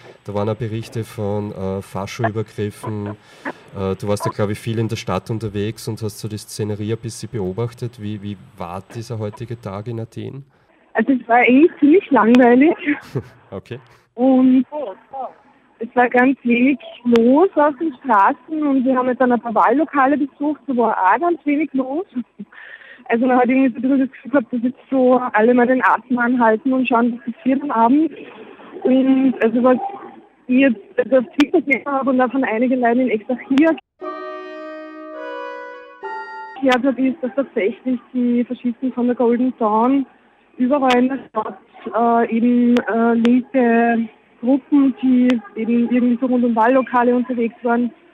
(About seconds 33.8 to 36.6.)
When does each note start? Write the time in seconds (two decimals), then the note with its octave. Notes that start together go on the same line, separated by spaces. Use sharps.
34.01 D#4 F#4 D#5 D6
35.14 B4 C#5
36.03 G4 A5 A#5 F6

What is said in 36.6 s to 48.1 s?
gehört habe, ist, dass tatsächlich die Faschisten von der Golden Dawn überall in der Stadt äh, eben äh, linke Gruppen, die eben irgendwie so rund um Wahllokale unterwegs waren,